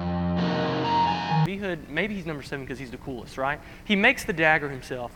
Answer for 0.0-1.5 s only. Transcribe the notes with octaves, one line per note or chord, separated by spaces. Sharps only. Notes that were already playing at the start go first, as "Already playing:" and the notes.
Already playing: F2
C3 F#3 A#3 D#4
F2 A#5
G#5
D#3